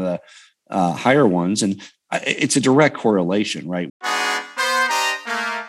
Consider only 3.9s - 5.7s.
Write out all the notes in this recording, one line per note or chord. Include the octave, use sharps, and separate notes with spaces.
G#3 B3 D4 D#4 F#4 G#4
B3 C5
D4 G4 C5 D#5 A#5
A3 A#3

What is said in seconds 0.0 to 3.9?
the uh, higher ones, and it's a direct correlation, right?